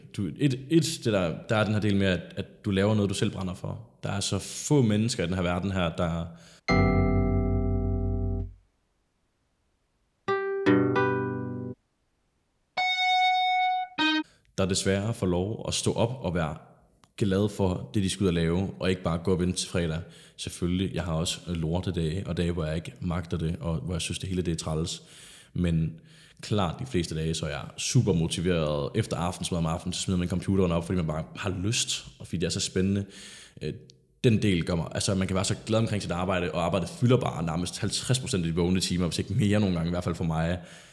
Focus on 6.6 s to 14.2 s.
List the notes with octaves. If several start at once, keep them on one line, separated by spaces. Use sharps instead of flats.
G1 F#2 B3 G4 E5 C7
G4
G2 B2
G4 B4
F#5
D#4